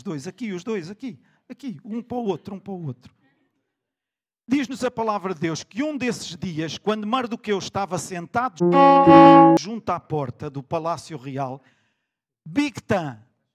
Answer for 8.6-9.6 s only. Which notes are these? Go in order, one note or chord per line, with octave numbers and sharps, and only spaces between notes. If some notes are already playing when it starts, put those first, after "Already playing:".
Already playing: F3
C#4
E3 C#4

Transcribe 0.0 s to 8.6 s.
dois, aqui, os dois, aqui, aqui, um para o outro, um para o outro. Diz-nos a palavra de Deus que um desses dias, quando Mardoqueu estava sentado